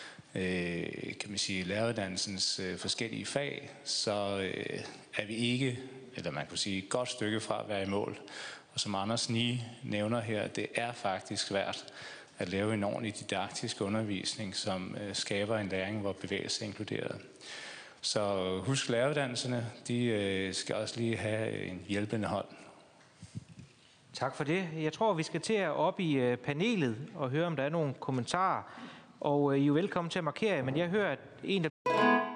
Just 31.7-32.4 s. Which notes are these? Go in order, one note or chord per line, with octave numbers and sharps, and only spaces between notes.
G#3 A3 B3 E4 B4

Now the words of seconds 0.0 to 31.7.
øh, kan man sige, læreruddannelsens øh, forskellige fag, så øh, er vi ikke, eller man kunne sige, et godt stykke fra at være i mål. Og som Anders Ni nævner her, det er faktisk svært at lave en ordentlig didaktisk undervisning, som øh, skaber en læring, hvor bevægelse er inkluderet. Så husk læreruddannelserne, de øh, skal også lige have en hjælpende hånd. Tak for det. Jeg tror, vi skal til at op i øh, panelet og høre, om der er nogle kommentarer. Og øh, I er jo velkommen til at markere men jeg hører, at en, der